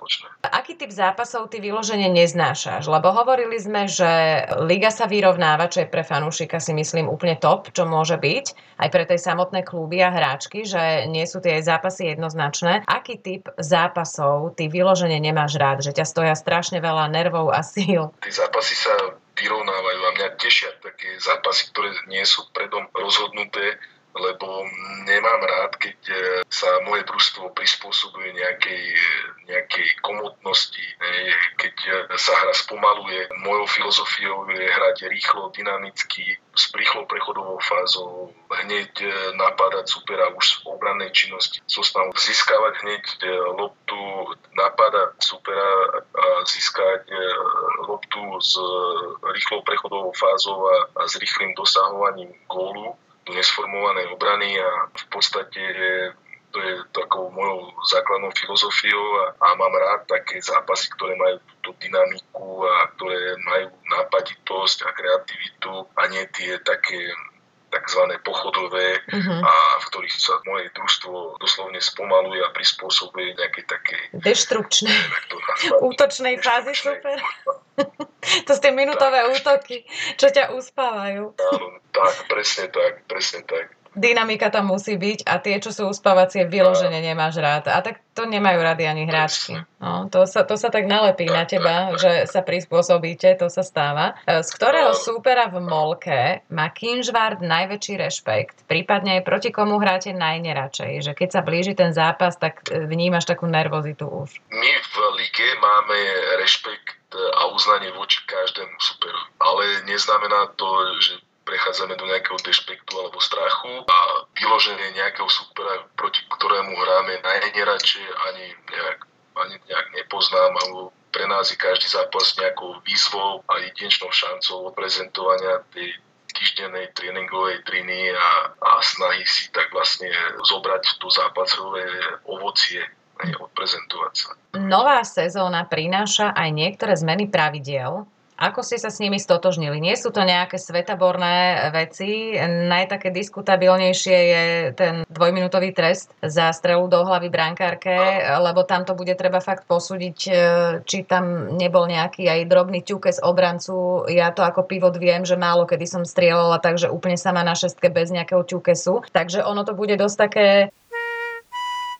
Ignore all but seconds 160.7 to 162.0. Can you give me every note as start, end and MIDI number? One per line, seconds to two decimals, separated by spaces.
160.91 161.36 70
161.52 161.93 83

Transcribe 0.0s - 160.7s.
spoločné. Aký typ zápasov ty vyložene neznášaš? Lebo hovorili sme, že liga sa vyrovnáva, čo je pre fanúšika si myslím úplne top, čo môže byť, aj pre tej samotné kluby a hráčky, že nie sú tie zápasy jednoznačné. Aký typ zápasov ty vyložene nemáš rád? Že ťa stoja strašne veľa nervov a síl? Tie zápasy sa vyrovnávajú a mňa tešia také zápasy, ktoré nie sú predom rozhodnuté, lebo nemám rád, keď e, sa moje družstvo prispôsobuje nejakej, nejakej komotnosti, keď e, sa hra spomaluje. Mojou filozofiou je hrať rýchlo, dynamicky, s rýchlou prechodovou fázou, hneď napádať supera už v obrannej činnosti, snahou získavať hneď loptu, napádať supera a získať loptu s rýchlou prechodovou fázou a s rýchlým dosahovaním gólu nesformovanej obrany a v podstate to je takou mojou základnou filozofiou a, a mám rád také zápasy, ktoré majú túto dynamiku a ktoré majú nápaditosť a kreativitu a nie tie také tzv. pochodové uh-huh. a v ktorých sa moje družstvo doslovne spomaluje a prispôsobuje nejaké také deštrukčné útočnej fázy super to sú tie minutové tak. útoky, čo ťa uspávajú. Áno, tak, presne tak, presne tak dynamika tam musí byť a tie, čo sú uspávacie, vyložene nemáš rád. A tak to nemajú rady ani hráčky. No, to, sa, to sa tak nalepí na teba, že sa prispôsobíte, to sa stáva. E, z ktorého súpera v Molke má Kinžvard najväčší rešpekt? Prípadne proti komu hráte najneradšej? Že keď sa blíži ten zápas, tak e, vnímaš takú nervozitu už. My v lige máme rešpekt a uznanie voči každému superovi. Ale neznamená to, že prechádzame do nejakého dešpektu alebo strachu a vyloženie nejakého supera, proti ktorému hráme najneradšie ani nejak, ani nejak nepoznám, alebo pre nás je každý zápas nejakou výzvou a jedinečnou šancou odprezentovania tej týždennej tréningovej triny a, a snahy si tak vlastne zobrať to zápasové ovocie odprezentovať sa. Nová sezóna prináša aj niektoré zmeny pravidiel, ako ste sa s nimi stotožnili? Nie sú to nejaké svetaborné veci. Najtaké diskutabilnejšie je ten dvojminútový trest za strelu do hlavy brankárke, lebo tam to bude treba fakt posúdiť, e, či tam nebol nejaký aj drobný ťukes obrancu. Ja to ako pivot viem, že málo kedy som strieľala, takže úplne sama na šestke bez nejakého ťukesu. Takže ono to bude dosť také